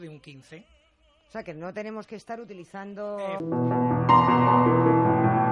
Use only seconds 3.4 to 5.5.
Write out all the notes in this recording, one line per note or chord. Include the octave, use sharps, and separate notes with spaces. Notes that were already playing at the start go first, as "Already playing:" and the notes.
Already playing: E3
B2
B2
E2
E2 A#5 C6
B2
B2
E3
E3
A2
A2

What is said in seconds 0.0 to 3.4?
de un 15. O sea, que no tenemos que estar utilizando